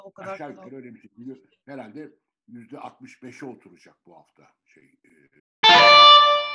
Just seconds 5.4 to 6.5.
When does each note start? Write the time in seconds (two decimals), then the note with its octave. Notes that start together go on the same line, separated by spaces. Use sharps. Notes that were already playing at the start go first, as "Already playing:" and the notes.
5.64 A4
5.69 F4
5.74 B4
5.79 D5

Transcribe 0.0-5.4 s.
o kadar Aşağı yukarı öyle bir şey. Herhalde yüzde 65'e oturacak bu hafta şey e,